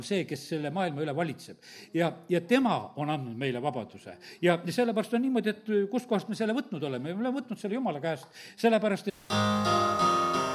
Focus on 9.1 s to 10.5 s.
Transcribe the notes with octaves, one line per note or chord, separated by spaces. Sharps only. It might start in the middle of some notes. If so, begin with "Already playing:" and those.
G#2 D#3 G#3 G4
G2 D#3 G#3 F4
F2 D#3 G3 D#4
C3 D#3 G3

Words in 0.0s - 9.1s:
see, kes selle maailma üle valitseb. ja, ja tema on andnud meile vabaduse. ja, ja sellepärast on niimoodi, et kustkohast me selle võtnud oleme, me oleme võtnud selle Jumala käest, sellepärast